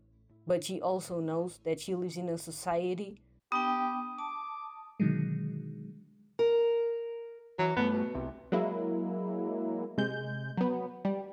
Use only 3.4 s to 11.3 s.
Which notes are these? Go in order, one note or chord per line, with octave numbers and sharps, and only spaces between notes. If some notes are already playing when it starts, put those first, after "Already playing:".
B3 D4 G4 G5 D#6
A5 D6
B2 D3 D#3 F#3 G#3
A#4
E3 F#3
G2 A3 B3
B2
C2 C3
F#3 G#3 A#3 E4
C3 G#3 G6
F#3 B3
G3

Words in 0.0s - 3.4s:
But she also knows that she lives in a society